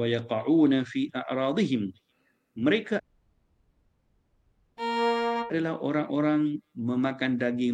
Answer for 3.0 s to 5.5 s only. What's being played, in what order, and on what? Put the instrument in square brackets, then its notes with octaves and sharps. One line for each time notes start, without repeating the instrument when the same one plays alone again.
[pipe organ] A#3 [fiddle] A#4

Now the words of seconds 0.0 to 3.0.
yaqa'una fi a'radihim mereka